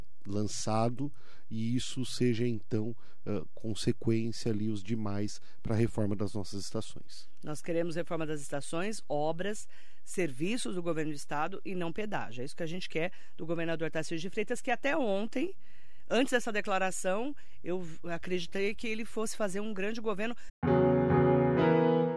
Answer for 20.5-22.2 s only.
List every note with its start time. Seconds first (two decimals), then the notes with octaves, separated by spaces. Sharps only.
20.63 E2 C#3 F#3
21.10 E2 C#3 F#3
21.57 E3 B3 E4 A#4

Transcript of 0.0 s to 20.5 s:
lançado e isso seja então uh, consequência ali os demais para a reforma das nossas estações. Nós queremos reforma das estações, obras, serviços do governo do estado e não pedágio. É isso que a gente quer do governador Tarcísio de Freitas, que até ontem antes dessa declaração, eu acreditei que ele fosse fazer um grande governo